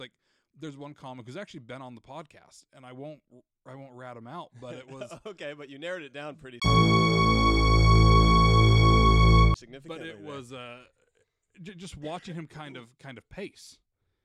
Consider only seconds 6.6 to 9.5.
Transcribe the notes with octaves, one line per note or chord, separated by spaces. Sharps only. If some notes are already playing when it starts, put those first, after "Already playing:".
A1 C#6